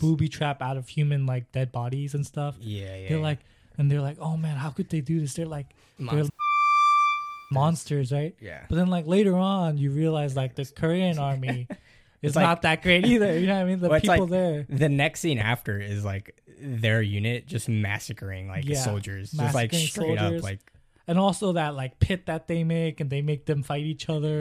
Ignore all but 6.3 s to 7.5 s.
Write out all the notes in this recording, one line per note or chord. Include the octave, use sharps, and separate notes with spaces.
D6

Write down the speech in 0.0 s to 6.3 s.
booby trap out of human like dead bodies and stuff. Yeah, yeah. they're yeah. like and they're like, "Oh man, how could they do this?" They're like they're Monsters.